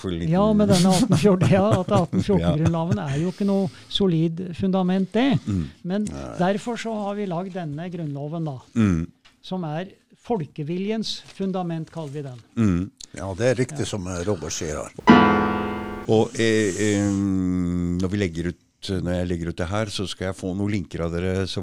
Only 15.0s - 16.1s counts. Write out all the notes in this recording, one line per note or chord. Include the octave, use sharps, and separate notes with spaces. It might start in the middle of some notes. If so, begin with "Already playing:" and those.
E2 G#2 F3 F4 A4 B5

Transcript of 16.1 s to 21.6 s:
Og eh, eh, når, vi legger ut, når jeg legger ut det her, så skal jeg få noen linker av dere, så